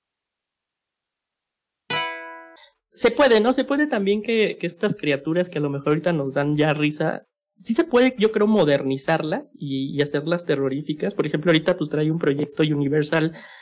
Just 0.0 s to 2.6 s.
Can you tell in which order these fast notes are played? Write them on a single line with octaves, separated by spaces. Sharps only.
B4 E4 F#5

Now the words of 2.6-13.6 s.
se puede, ¿no? Se puede también que, que estas criaturas que a lo mejor ahorita nos dan ya risa, sí se puede, yo creo, modernizarlas y, y, hacerlas terroríficas. Por ejemplo, ahorita pues trae un proyecto Universal,